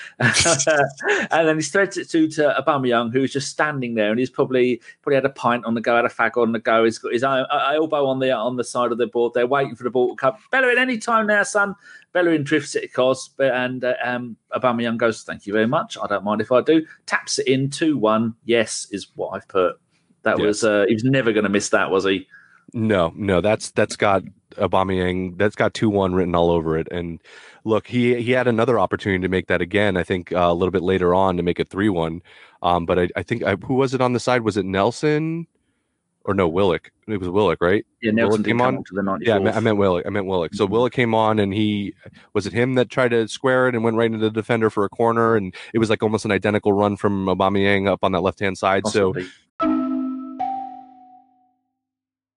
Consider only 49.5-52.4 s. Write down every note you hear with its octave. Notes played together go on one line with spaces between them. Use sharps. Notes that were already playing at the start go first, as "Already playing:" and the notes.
C4 D#4 E5 E6
F#5 G5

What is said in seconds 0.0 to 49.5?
and then he threads it through to Aubameyang, who's just standing there, and he's probably probably had a pint on the go, had a fag on the go. He's got his elbow on the on the side of the board. They're waiting for the ball to come. Bellerin, any time now, son. Bellerin drifts it across, and uh, um, Aubameyang goes, "Thank you very much. I don't mind if I do." Taps it in two one. Yes, is what I've put. That yes. was uh, he was never going to miss that, was he? No, no, that's that's got Aubameyang. That's got two one written all over it. And look, he he had another opportunity to make that again. I think uh, a little bit later on to make it three one. Um, but I, I think I, who was it on the side? Was it Nelson? Or no, Willick. It was Willick, right? Yeah, Nelson came on. yeah, I meant, I meant Willock. I meant Willick. So mm-hmm. Willock came on, and he was it him that tried to square it and went right into the defender for a corner, and it was like almost an identical run from Aubameyang up on that left hand side. Possibly. So